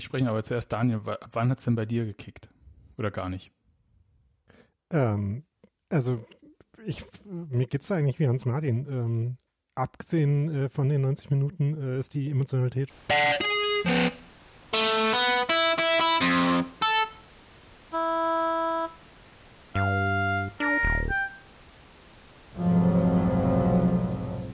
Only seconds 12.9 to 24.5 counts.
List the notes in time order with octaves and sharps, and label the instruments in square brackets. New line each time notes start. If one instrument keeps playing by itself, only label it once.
[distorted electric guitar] D5 F#5
G#4
F3 B3
[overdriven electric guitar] A3
B3
E4
E4
E4
F2
A4
[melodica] E4
[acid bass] G2 [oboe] F5
[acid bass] D4 [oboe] A#4
[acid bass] D#1
[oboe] G5
[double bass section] F1 B1 F2 G#2 F3 F#3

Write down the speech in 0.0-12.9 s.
sprechen, aber zuerst Daniel, wann hat's denn bei dir gekickt? Oder gar nicht? Ähm, also ich, mir geht's eigentlich wie Hans Martin. Ähm, abgesehen äh, von den 90 Minuten äh, ist die Emotionalität